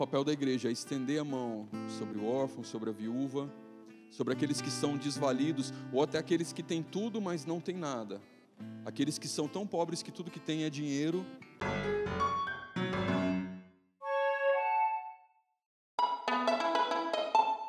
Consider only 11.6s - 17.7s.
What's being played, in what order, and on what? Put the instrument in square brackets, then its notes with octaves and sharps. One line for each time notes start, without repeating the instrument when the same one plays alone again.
[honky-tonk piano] G1
G#4
F1
C#6
G6
F#3
G#1
F#2
[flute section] C#5 A5 C#6
F#5 A5
[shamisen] B5
B3
E5
E4
B4
E4
D#5
A5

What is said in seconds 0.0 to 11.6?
papel da igreja é estender a mão sobre o órfão, sobre a viúva, sobre aqueles que são desvalidos, ou até aqueles que têm tudo, mas não têm nada. Aqueles que são tão pobres que tudo que têm é dinheiro,